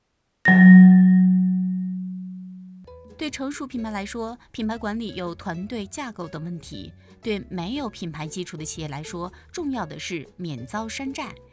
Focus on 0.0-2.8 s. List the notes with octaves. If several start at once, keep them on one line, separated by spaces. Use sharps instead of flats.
F#3 A#6